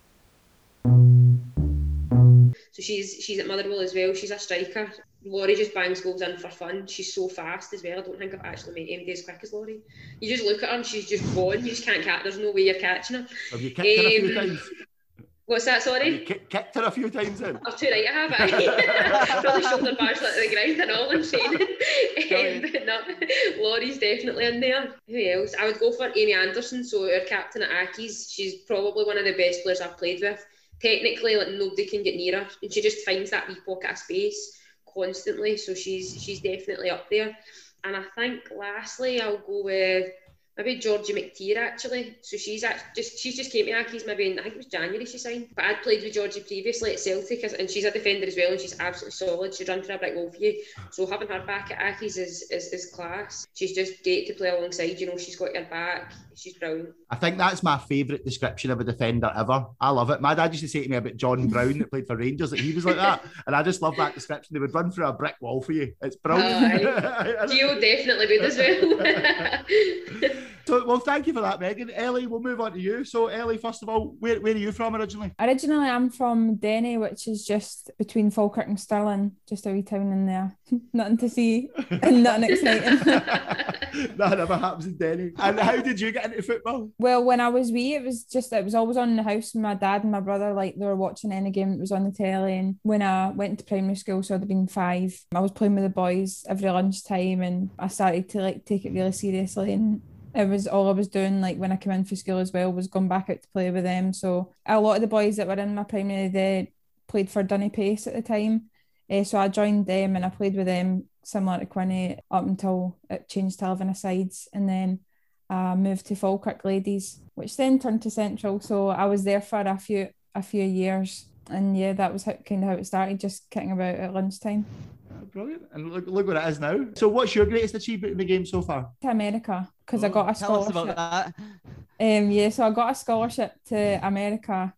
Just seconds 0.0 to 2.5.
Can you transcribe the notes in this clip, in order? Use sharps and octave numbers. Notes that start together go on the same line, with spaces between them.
B2
D2
B2